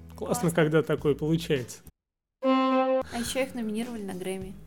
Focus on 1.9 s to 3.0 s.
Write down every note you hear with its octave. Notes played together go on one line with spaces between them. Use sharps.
C4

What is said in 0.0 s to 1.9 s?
Классно, когда такое получается.